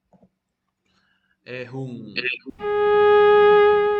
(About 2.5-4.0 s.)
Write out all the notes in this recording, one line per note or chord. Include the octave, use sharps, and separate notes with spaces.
G#4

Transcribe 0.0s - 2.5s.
Es un,